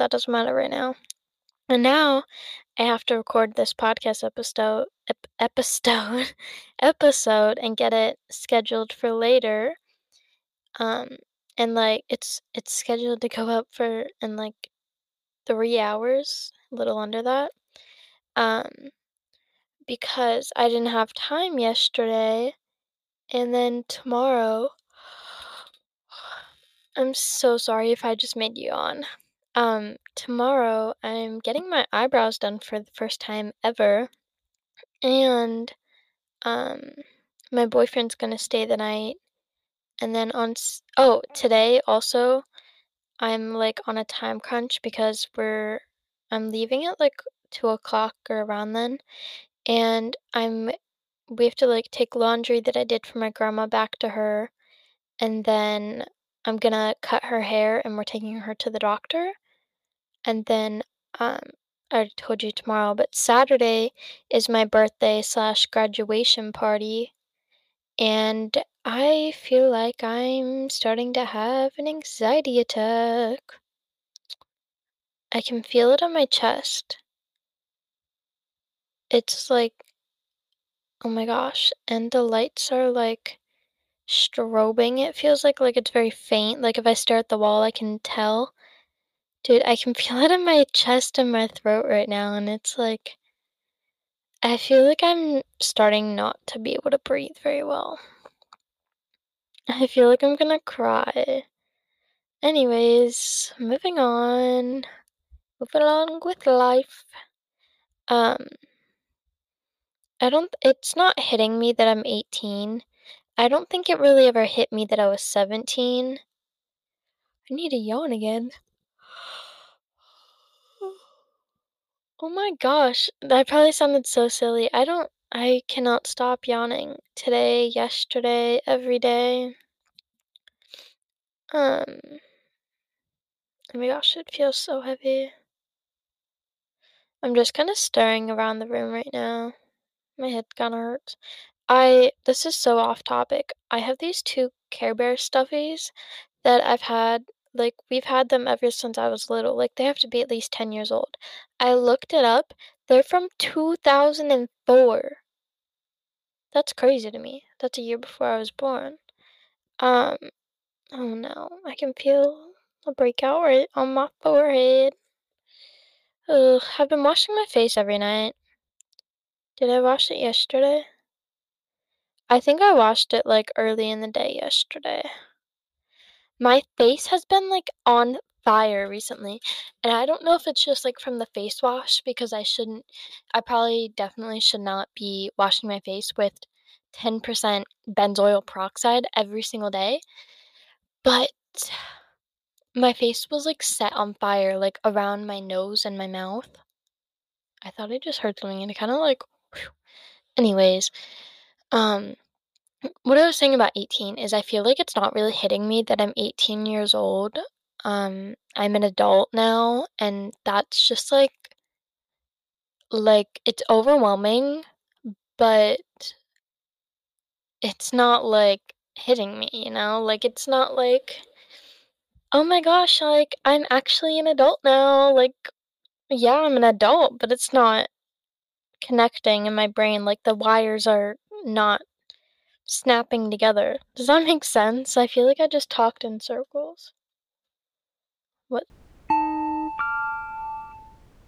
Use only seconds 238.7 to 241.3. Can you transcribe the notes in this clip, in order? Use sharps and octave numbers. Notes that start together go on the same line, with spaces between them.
D#4 A5
D6 F6